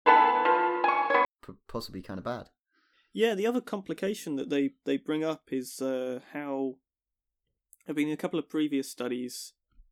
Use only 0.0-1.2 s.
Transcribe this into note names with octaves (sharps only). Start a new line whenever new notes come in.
E3 B3 A4 B4
F3
G#5 C#6
B3 C#5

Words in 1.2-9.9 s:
p- possibly kind of bad. Yeah, the other complication that they, they bring up is uh, how there have been a couple of previous studies